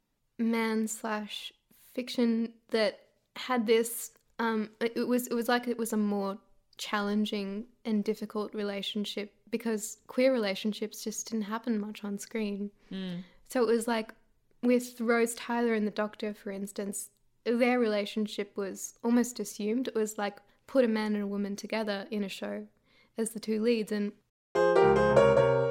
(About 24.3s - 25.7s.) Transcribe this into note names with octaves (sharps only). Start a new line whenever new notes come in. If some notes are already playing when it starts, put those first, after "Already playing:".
F3 G#4 C5
G4 A#4
C#2
G#4 C5
C3
A#4 C#5
C3 A#4 C#5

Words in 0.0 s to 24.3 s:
man slash fiction that had this um it it was it was like it was a more challenging and difficult relationship because queer relationships just didn't happen much on screen. So it was like with Rose Tyler and the Doctor, for instance, their relationship was almost assumed. It was like put a man and a woman together in a show as the two leads, and